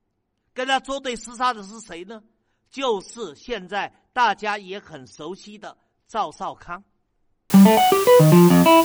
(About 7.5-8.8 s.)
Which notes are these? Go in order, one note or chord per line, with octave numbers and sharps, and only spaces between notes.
G3
A3
F#5
G4
B4
D#3
F3
F2
E4